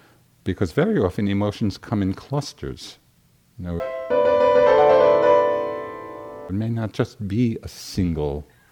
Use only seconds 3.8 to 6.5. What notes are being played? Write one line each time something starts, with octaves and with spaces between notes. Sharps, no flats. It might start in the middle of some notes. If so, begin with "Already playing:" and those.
Already playing: C5 E5
B4 D5
B4 D5
B4 D5
B4 D5
A4 C5
D5 F#5
C5 E5
B4 D5
B4 D5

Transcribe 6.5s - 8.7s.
it may not just be a single,